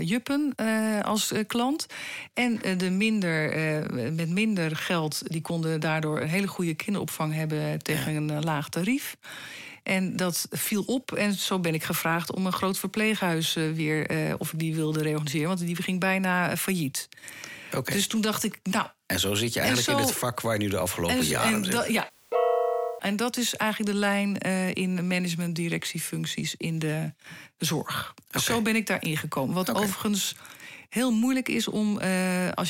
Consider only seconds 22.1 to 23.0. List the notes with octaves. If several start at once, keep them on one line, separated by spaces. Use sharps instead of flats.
A#4 B4 E5 F5 C#6